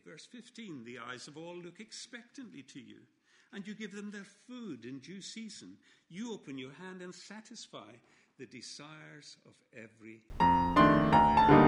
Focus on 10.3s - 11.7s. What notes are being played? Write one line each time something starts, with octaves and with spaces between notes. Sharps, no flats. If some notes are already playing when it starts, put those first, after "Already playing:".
F2 A#5
D#3 A3 D4 C6
D2 A#5
A5
D3 G3 A#3 D#4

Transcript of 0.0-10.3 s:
Verse 15 The eyes of all look expectantly to you, and you give them their food in due season. You open your hand and satisfy the desires of every